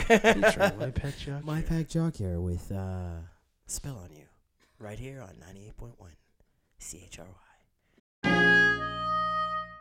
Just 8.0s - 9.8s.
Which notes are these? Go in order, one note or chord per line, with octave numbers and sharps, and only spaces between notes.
A#1 F3 C#4 G#4
D#5